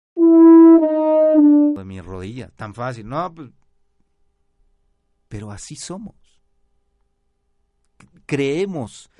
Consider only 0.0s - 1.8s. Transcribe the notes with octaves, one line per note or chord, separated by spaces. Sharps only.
E4
D#4
D4